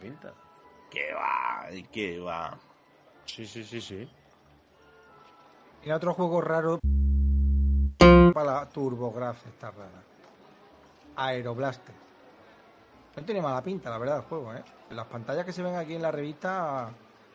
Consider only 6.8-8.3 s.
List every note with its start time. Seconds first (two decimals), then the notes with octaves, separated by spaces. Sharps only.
6.83 C#2
8.01 C2 F3